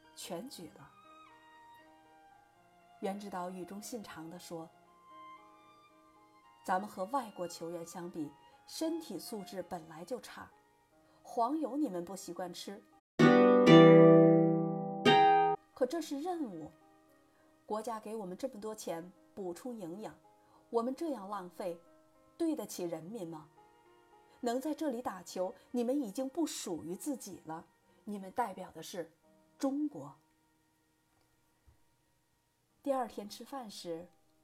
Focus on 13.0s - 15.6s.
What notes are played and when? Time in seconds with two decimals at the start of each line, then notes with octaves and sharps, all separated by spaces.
13.19 G3 B3 D4 F#4
13.66 E3 G3 D5
15.05 G#4 G5 A#5